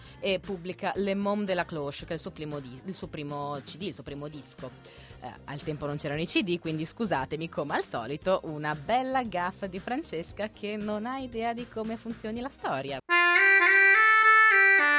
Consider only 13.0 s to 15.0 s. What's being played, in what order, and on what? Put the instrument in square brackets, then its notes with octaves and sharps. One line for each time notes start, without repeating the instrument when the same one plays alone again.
[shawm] F4
G4
F4
G4
A4
A4
G4
D4